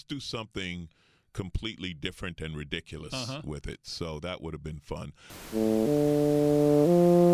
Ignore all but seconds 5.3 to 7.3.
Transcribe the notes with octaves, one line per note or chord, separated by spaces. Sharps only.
A2
D3
F3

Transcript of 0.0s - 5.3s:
do something completely different and ridiculous Uh-huh. with it. So that would have been fun.